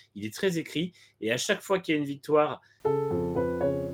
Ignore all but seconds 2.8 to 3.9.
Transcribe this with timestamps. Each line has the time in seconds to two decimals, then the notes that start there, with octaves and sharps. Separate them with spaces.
2.84 C#3 A4
3.11 F2
3.35 F2 B4
3.61 C#3 C#5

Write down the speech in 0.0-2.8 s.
il est très écrit, et à chaque fois qu'il y a une victoire